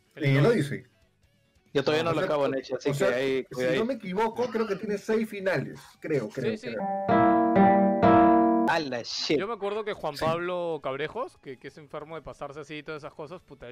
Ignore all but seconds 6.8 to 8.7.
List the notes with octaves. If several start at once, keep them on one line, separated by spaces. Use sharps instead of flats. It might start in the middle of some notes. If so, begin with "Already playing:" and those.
Already playing: G3
A#3 E4
G3
A#3 E4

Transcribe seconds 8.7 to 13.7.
A la shit. Yo me acuerdo que Juan Sí. Pablo Cabrejos, que, que es enfermo de pasarse así y todas esas cosas, puta, a